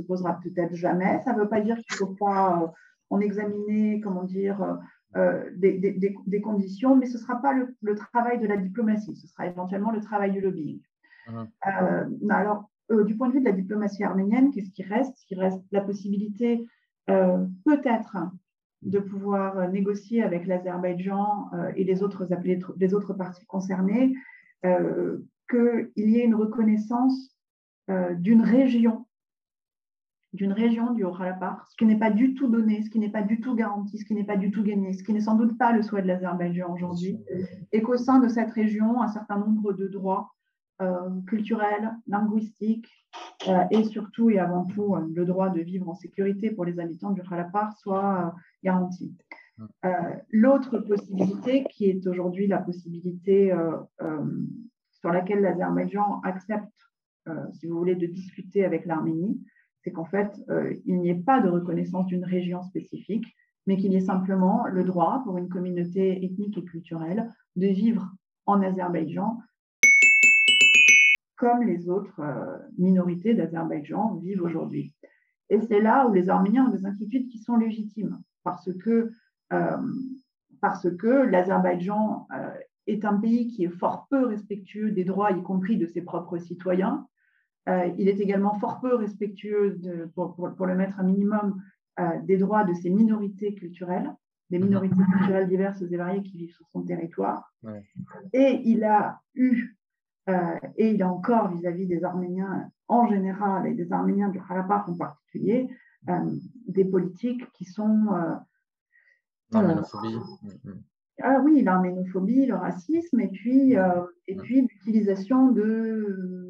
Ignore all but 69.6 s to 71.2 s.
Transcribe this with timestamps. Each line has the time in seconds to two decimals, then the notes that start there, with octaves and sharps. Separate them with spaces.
69.83 C#7
70.02 E7
70.23 E7
70.48 F#7
70.61 E7
70.75 D#7
70.88 C#7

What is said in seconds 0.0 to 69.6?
posera peut-être jamais. Ça ne veut pas dire qu'il ne faut pas euh, en examiner, comment dire, euh, des, conditions, mais ce ne sera pas le, travail de la diplomatie, ce sera éventuellement le travail du lobbying. Mm. alors, du point de vue de la diplomatie arménienne, qu'est-ce qui reste? Il reste la possibilité, peut-être, de pouvoir négocier avec l'Azerbaïdjan et les autres, les autres parties concernées qu'il y ait une reconnaissance euh, d'une région, d'une région du Haut-Karabakh, ce qui n'est pas du tout donné, ce qui n'est pas du tout garanti, ce qui n'est pas du tout gagné, ce qui n'est sans doute pas le souhait de l'Azerbaïdjan aujourd'hui, et qu'au sein de cette région, un certain nombre de droits euh, culturels, linguistiques, euh, et surtout et avant tout le droit de vivre en sécurité pour les habitants du Haut-Karabakh soit garanti. L'autre possibilité, qui est aujourd'hui la possibilité sur laquelle l'Azerbaïdjan accepte, euh, si vous voulez, de discuter avec l'Arménie, c'est qu'en fait, euh, il n'y ait pas de reconnaissance d'une région spécifique, mais qu'il y ait simplement le droit pour une communauté ethnique et culturelle de vivre en Azerbaïdjan